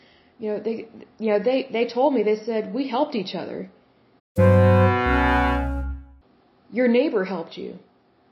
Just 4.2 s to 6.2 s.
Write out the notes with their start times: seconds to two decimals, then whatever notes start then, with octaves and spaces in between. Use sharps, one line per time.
4.38 G2 B2 F#3 C5
5.06 C2 C#4 F6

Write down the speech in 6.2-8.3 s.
Your neighbor helped you.